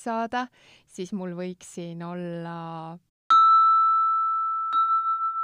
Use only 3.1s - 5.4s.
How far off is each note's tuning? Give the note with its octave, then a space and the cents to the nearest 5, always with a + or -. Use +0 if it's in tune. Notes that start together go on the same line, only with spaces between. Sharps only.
E6 +5
E6 +15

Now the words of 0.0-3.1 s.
saada, siis mul võiks siin olla